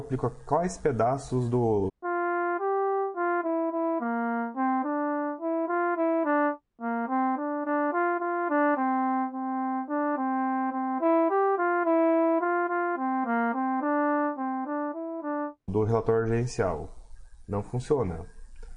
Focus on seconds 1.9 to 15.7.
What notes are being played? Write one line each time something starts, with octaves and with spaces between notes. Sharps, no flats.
F4
G4
F4
E4
E4
A#3
C4
D4
E4
F4
E4
D4
A#3
C4
D4
D4
F4
F4
D4
C4
C4
D4
C4
C4
E4
G4
F4
E4
F4
F4
C4
A#3
C4
D4
C4
D4
E4
D4